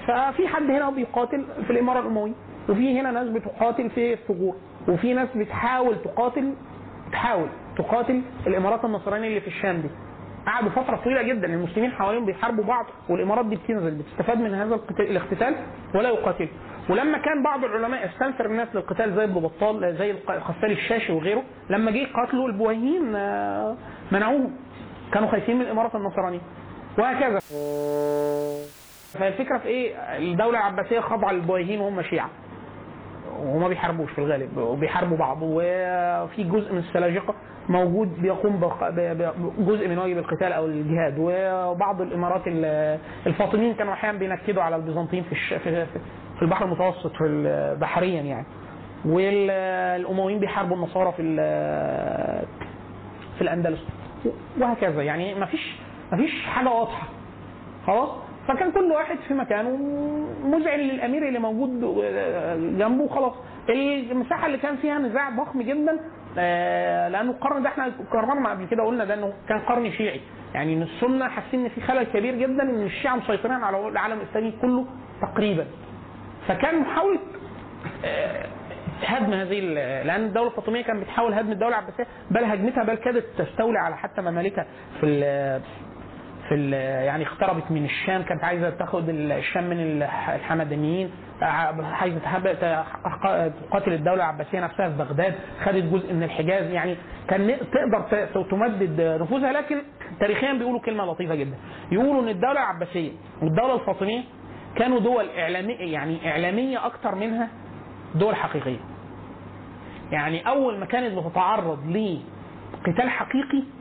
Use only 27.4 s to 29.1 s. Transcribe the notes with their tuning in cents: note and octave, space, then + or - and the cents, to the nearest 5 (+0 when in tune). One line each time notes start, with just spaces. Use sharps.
D3 -10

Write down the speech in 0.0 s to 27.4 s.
ففي حد هنا بيقاتل في الإمارة الامويه وفي هنا ناس بتقاتل في الثغور وفي ناس بتحاول تقاتل تحاول تقاتل الإمارات النصرانية اللي في الشام دي. قعدوا فترة طويلة جدا المسلمين حواليهم بيحاربوا بعض والإمارات دي بتنزل بتستفاد من هذا الاقتتال ولا يقاتل. ولما كان بعض العلماء استنفر الناس للقتال زي ابن بطال زي القفال الشاشي وغيره لما جه قاتلوا البويهيين آه، منعوهم. كانوا خايفين من الإمارات النصرانية. وهكذا.